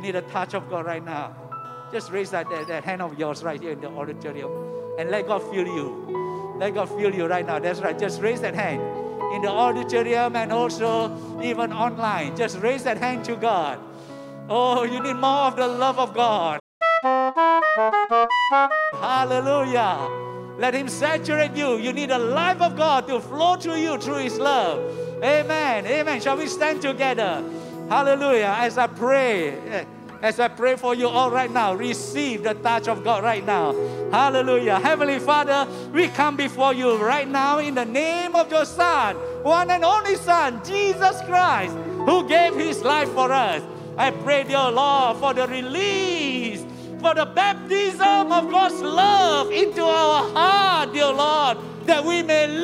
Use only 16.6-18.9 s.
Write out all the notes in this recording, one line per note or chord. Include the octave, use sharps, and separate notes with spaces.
E5
C4
E4
D#5
A3
G#4
A#3
B5
C#4
D#5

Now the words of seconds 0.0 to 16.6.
need a touch of God right now. Just raise that, that, that hand of yours right here in the auditorium and let God feel you. Let God feel you right now. That's right. Just raise that hand in the auditorium and also even online. Just raise that hand to God. Oh, you need more of the love of God.